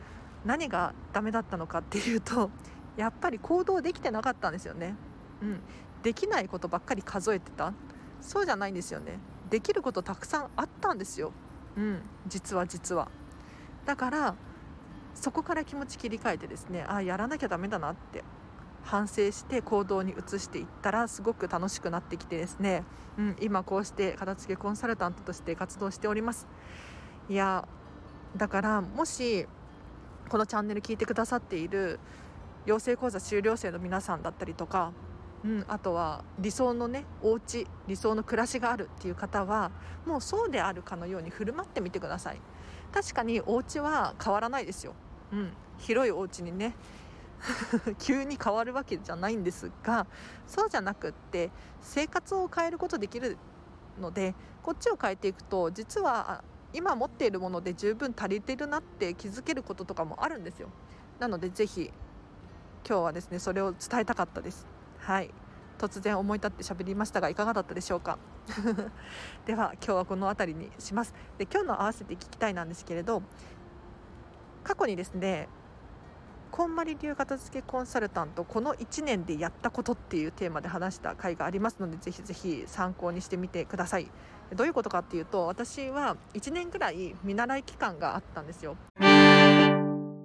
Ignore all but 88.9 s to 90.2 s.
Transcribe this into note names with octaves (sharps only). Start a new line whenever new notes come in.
D3 G3 D4 G4 D5